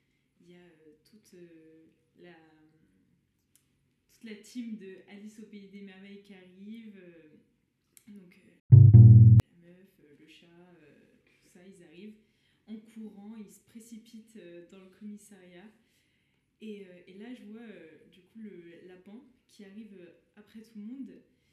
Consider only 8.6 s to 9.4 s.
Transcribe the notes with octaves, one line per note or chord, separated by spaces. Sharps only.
G#2 C3
G2 A#2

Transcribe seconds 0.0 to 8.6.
il y a toute la toute la team de Alice au pays des merveilles qui arrive, donc